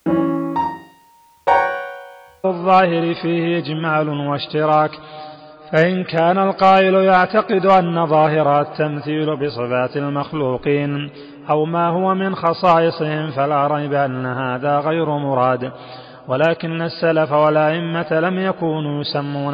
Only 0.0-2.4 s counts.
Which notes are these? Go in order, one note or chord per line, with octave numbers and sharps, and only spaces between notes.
E3 C#4
A#5
B4 C#5 F#5 G5 A#5